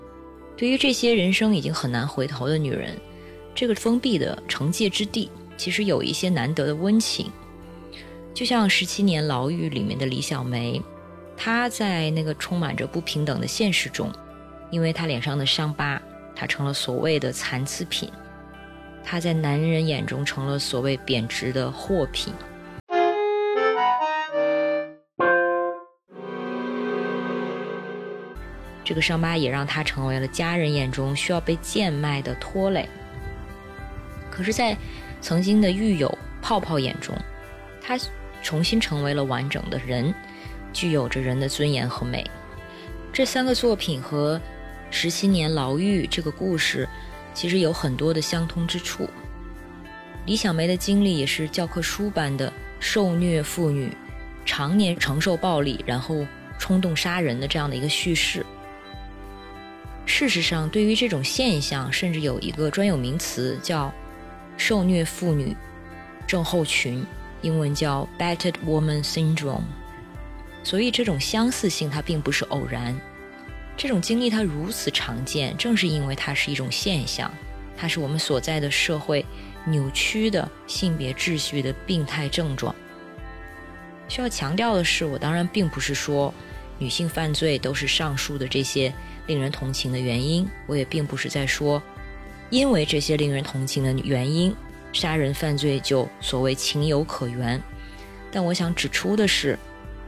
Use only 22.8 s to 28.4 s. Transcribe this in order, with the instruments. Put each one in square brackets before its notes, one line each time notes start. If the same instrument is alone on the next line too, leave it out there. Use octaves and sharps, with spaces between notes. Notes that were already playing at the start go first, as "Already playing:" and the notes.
[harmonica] F4 G#4
G#4
C4 A4
F#5 A#5 B5
D#5 A#5
D#3 D5
[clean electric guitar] F4 C5
[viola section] D#3 F#3 B3 G4 G#4 C5